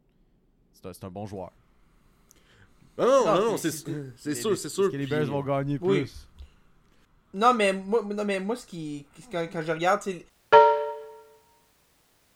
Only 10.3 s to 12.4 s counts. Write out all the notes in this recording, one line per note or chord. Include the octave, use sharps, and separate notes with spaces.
A4 D5 A#5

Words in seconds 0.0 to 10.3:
C'est un, c'est un bon joueur. Non, non, Non, non, non, puis c'est sûr, c'est sûr. Que les Bears vont gagner Oui. plus? Non, mais moi, non, mais moi ce qui, quand, quand je regarde,